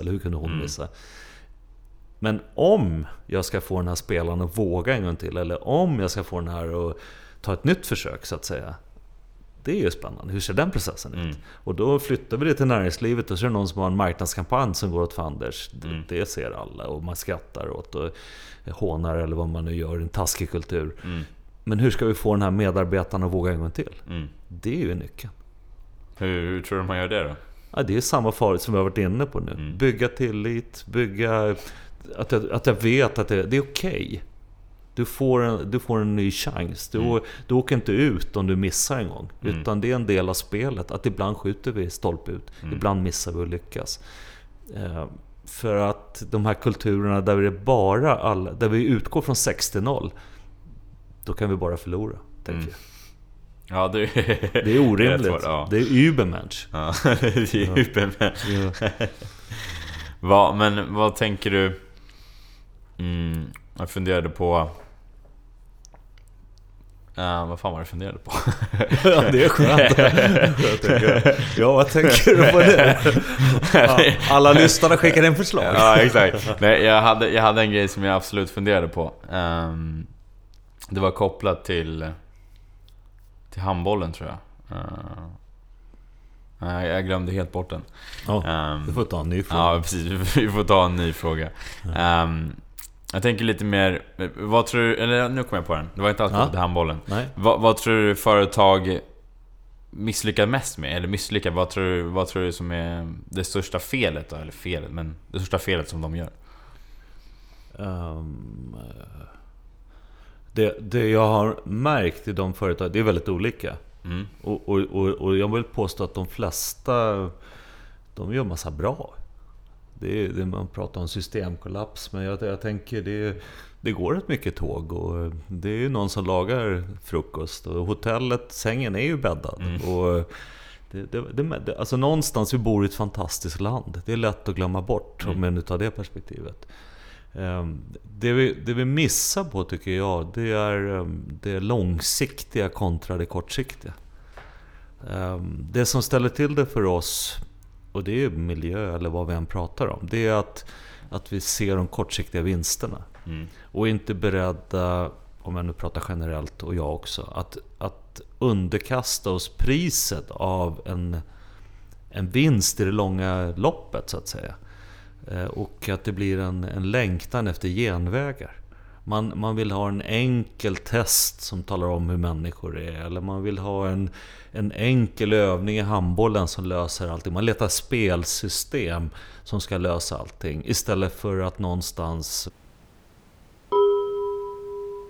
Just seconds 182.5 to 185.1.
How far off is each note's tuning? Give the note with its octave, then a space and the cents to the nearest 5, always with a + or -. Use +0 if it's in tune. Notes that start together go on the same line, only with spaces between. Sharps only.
G#4 -45 B5 +0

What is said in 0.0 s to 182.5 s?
Eller hur kunde hon mm. missa? Men om jag ska få den här spelaren att våga en gång till, eller om jag ska få den här att ta ett nytt försök så att säga. Det är ju spännande. Hur ser den processen ut? Mm. Och då flyttar vi det till näringslivet och så är det någon som har en marknadskampanj som går åt fanders. Mm. Det, ser alla och man skrattar åt och hånar eller vad man nu gör, en taskig kultur. Mm. Men hur ska vi få den här medarbetaren att våga en gång till? Mm. Det är ju nyckeln. Hur, hur tror du man gör det då? Ja, det är samma farligt som vi har varit inne på nu. Mm. Bygga tillit, bygga att jag, att jag vet att det, det är okej. Okay. Du, får en, du får en ny chans. Du, mm. du åker inte ut om du missar en gång. Mm. Utan det är en del av spelet. Att ibland skjuter vi stolpe ut. Mm. Ibland missar vi och lyckas. Eh, för att de här kulturerna där vi bara alla, där vi utgår från 60-0. Då kan vi bara förlora, tänker mm. jag. Ja, det, det är orimligt. Det är, ja. det är Übermensch. Ja, det är Übermensch. Ja. Va, men vad tänker du? Mm, jag funderade på... Uh, vad fan var det jag funderade på? ja, det är skönt. ja, vad tänker du på det? alla lyssnare skickar in förslag. ja, exakt. Nej, jag, hade, jag hade en grej som jag absolut funderade på. Um, det var kopplat till, till handbollen tror jag. Uh, jag glömde helt bort den. Ja, um, du får ta en ny fråga. Ja, precis. Vi får ta en ny fråga. Um, jag tänker lite mer, vad tror du, eller nu kom jag på den. Det var inte alls ja. på handbollen. Vad, vad tror du företag misslyckar mest med? Eller misslyckar, vad tror, du, vad tror du som är det största felet då? Eller felet, men det största felet som de gör? Um, det, det jag har märkt i de företag, det är väldigt olika. Mm. Och, och, och, och, jag vill påstå att de flesta, de gör massa bra det är, det man pratar om systemkollaps, men jag, jag tänker det, det går rätt mycket tåg och det är ju någon som lagar frukost och hotellet, sängen är ju bäddad. Mm. Och det, det, det, alltså någonstans, vi bor i ett fantastiskt land. Det är lätt att glömma bort mm. om man nu tar det perspektivet. Ehm, det vi, det vi missar på tycker jag, det är ehm, det långsiktiga kontra det kortsiktiga. Ehm, det som ställer till det för oss och det är miljö eller vad vi än pratar om. Det är att, att vi ser de kortsiktiga vinsterna. Mm. Och är inte beredda, om jag nu pratar generellt och jag också, att, att underkasta oss priset av en, en vinst i det långa loppet så att säga. Eh, och att det blir en, en längtan efter genvägar. Man, man vill ha en enkel test som talar om hur människor är. Eller man vill ha en, en enkel övning i handbollen som löser allting. Man letar spelsystem som ska lösa allting. Istället för att någonstans...